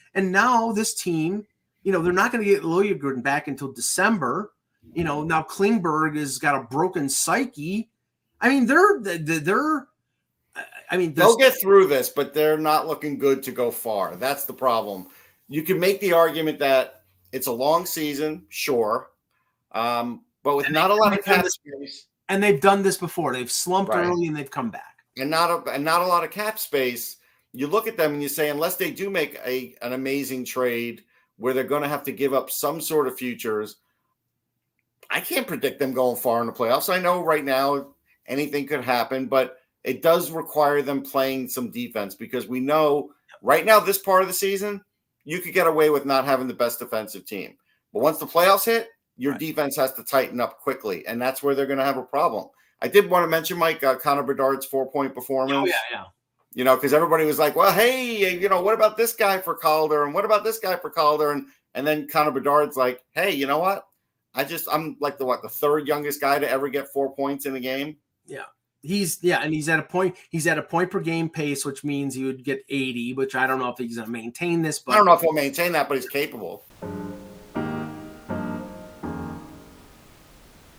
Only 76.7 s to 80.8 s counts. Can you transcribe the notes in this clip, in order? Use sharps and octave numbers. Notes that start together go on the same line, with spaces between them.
G2 F3 G#3
G#2 D#3 A#3 D#4 G4
G2 F3 A#3 D#4
F2 D#3 A#3 C#4 G#4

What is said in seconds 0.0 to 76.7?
And now this team, you know, they're not going to get Liljegren back until December. You know, now Klingberg has got a broken psyche. I mean, they're they're, I mean, They'll get through this, but they're not looking good to go far. That's the problem. You can make the argument that it's a long season, sure, um, but with And not a lot of cap this- space and they've done this before. They've slumped Right. early and they've come back. and not a and not a lot of cap space. You look at them and you say, unless they do make a an amazing trade where they're going to have to give up some sort of futures, I can't predict them going far in the playoffs. I know right now anything could happen, but it does require them playing some defense because we know right now this part of the season you could get away with not having the best defensive team, but once the playoffs hit, your Right. defense has to tighten up quickly, and that's where they're going to have a problem. I did want to mention Mike uh, Connor Bedard's four point performance Oh yeah, yeah. you know, because everybody was like, "Well, hey, you know, what about this guy for Calder, and what about this guy for Calder?" And and then Connor Bedard's like, "Hey, you know what? I just I'm like the what the third youngest guy to ever get four points in a game. He's yeah, and he's at a point. He's at a point per game pace, which means he would get eighty. Which I don't know if he's going to maintain this. But I don't know if he'll maintain that, but he's capable.